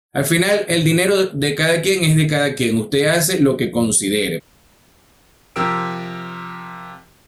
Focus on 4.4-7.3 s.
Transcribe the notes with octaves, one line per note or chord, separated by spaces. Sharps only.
C3 F3 G4 A#4 E6 D7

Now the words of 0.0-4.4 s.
Al final, el dinero de cada quien es de cada quien. Usted hace lo que considere.